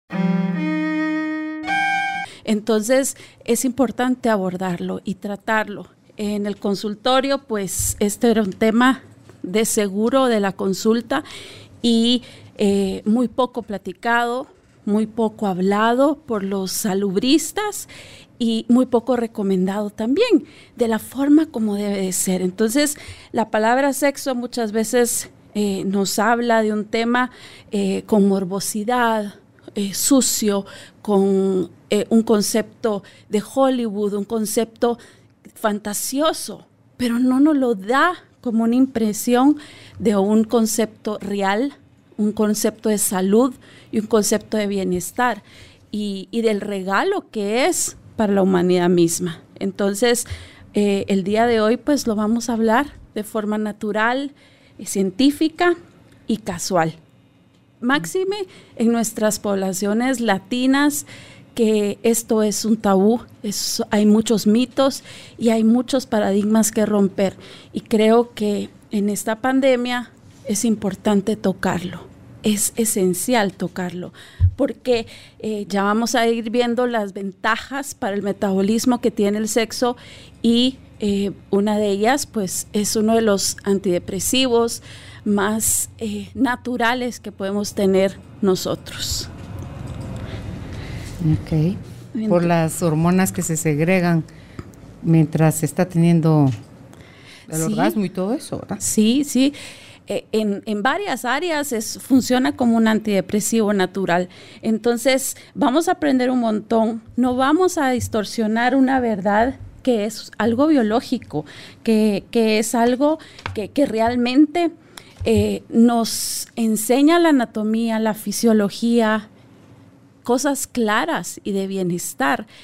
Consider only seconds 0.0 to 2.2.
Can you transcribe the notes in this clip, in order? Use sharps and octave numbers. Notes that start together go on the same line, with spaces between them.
F3 G3
D#4
F#5 G5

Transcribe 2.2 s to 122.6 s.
Entonces es importante abordarlo y tratarlo en el consultorio, pues este era un tema de seguro de la consulta y eh, muy poco platicado, muy poco hablado por los salubristas y muy poco recomendado también de la forma como debe de ser. Entonces, la palabra sexo muchas veces eh, nos habla de un tema eh, con morbosidad, sucio, con un concepto de Hollywood, un concepto fantasioso, pero no nos lo da como una impresión de un concepto real, un concepto de salud y un concepto de bienestar y, del regalo que es para la humanidad misma. Entonces, eh, el día de hoy pues lo vamos a hablar de forma natural, científica y casual. Máxime en nuestras poblaciones latinas que esto es un tabú, hay muchos mitos y hay muchos paradigmas que romper. Y creo que en esta pandemia es importante tocarlo, es esencial tocarlo, porque eh, ya vamos a ir viendo las ventajas para el metabolismo que tiene el sexo y eh, una de ellas pues es uno de los antidepresivos más eh, naturales que podemos tener nosotros. Ok. Por las hormonas que se segregan mientras se está teniendo el orgasmo y todo eso, ¿verdad? Sí, sí. Eh, en, en, varias áreas es, funciona como un antidepresivo natural. Entonces, vamos a aprender un montón. No vamos a distorsionar una verdad que es algo biológico, que, es algo que, realmente eh, nos enseña la anatomía, la fisiología, cosas claras y de bienestar.